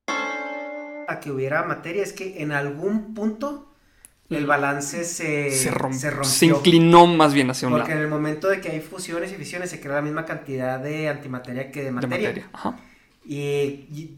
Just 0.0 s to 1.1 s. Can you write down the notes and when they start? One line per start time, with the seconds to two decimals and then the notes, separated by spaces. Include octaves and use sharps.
0.08 C#4 D4 A4 C5 C7